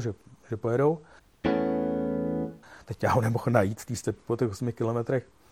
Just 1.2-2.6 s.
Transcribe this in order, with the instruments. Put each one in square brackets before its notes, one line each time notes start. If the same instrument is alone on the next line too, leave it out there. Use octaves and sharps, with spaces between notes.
[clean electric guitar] E2 E3 A3 B3 C#4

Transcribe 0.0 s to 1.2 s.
že, že pojedou.